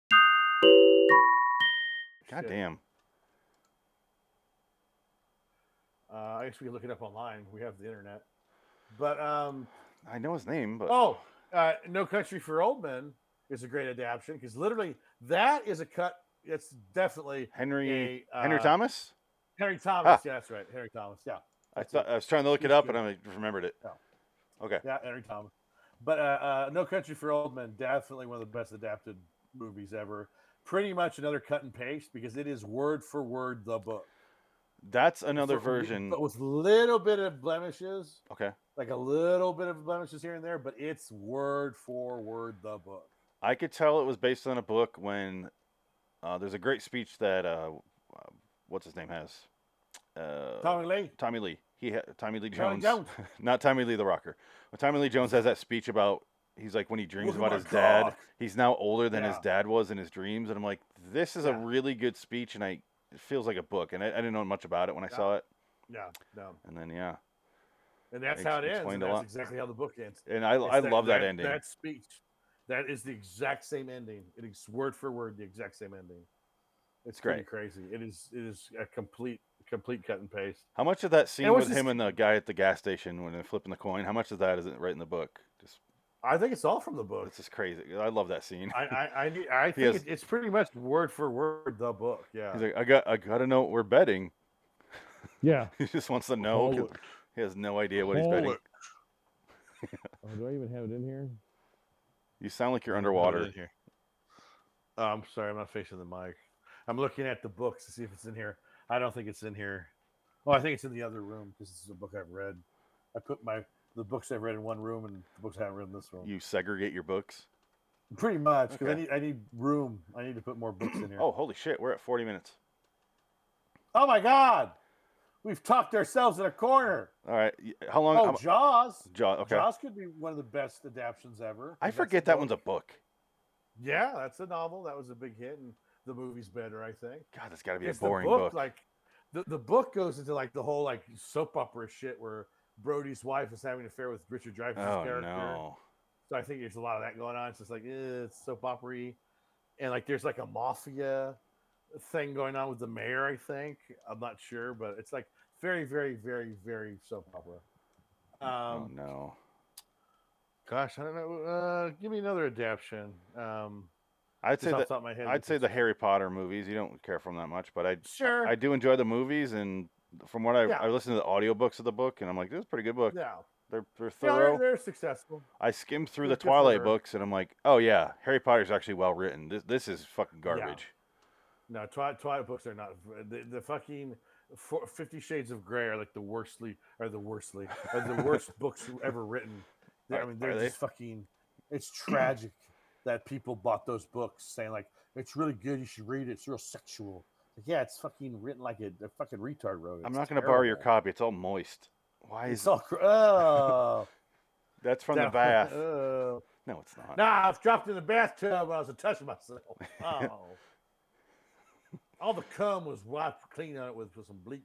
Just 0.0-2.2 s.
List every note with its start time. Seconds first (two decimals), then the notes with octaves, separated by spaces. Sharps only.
0.11 D#6 F#6 G6 C7 F7
0.62 E4 G4 B4 C#5 F7 F#7
1.09 B5 C#6 A#6
1.60 A#6 G7